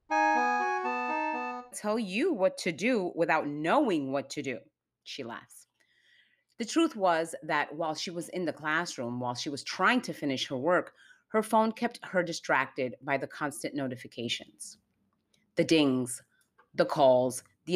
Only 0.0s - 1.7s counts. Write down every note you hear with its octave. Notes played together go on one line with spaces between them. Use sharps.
D#4 G#5
B3
F#4
B3 A5
D#4
B3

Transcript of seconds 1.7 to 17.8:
to tell you what to do without knowing what to do. She laughs. The truth was that while she was in the classroom, while she was trying to finish her work, her phone kept her distracted by the constant notifications, the dings, the calls, the